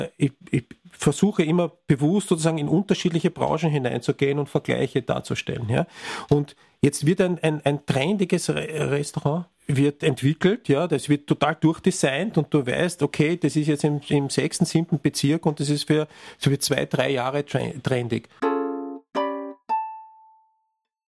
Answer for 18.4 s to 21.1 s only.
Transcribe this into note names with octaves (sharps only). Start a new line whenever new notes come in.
C#4 F4 G#4 A4
C#4 G4 D5 B5
A5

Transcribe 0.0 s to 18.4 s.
ich, ich versuche immer bewusst sozusagen in unterschiedliche Branchen hineinzugehen und Vergleiche darzustellen. Ja. Und jetzt wird ein, ein, ein trendiges Restaurant wird entwickelt, ja, das wird total durchdesignt und du weißt, okay, das ist jetzt im, im sechsten, siebten Bezirk und das ist für, so für zwei, drei Jahre trendig.